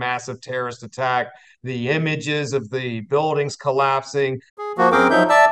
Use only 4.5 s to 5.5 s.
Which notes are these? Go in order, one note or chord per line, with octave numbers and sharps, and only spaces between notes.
G#4
F3 A#3 F#4
F#2 C4 G#4 A#4 G5 D6
F3 F#3 D#4 E5 G6
D5 E5 A5 E6